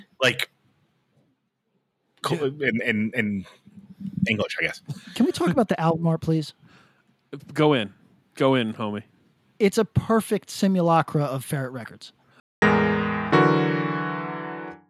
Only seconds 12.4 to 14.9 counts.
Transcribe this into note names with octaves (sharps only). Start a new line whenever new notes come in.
E2 A2 G#3 A#4 A#6
D3 E3 F#3 F#4 A#4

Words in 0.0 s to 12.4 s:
Like, co- and in in English, I guess. Can we talk about the album art, please? go in, go in, homie. It's a perfect simulacra of Ferret Records.